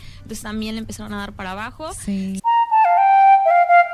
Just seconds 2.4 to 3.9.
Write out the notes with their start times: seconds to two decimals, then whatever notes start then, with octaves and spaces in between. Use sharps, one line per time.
2.45 A#5
2.71 A5
2.85 F5
2.98 G5
3.45 E5
3.51 F5
3.68 F5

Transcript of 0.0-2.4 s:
entonces también le empezaron a dar para abajo. Sí.